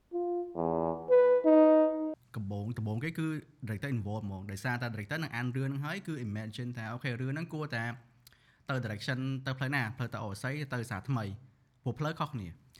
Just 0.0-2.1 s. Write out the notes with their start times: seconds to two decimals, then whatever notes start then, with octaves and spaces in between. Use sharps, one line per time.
0.13 F4
0.56 E2
1.10 B4
1.45 D#4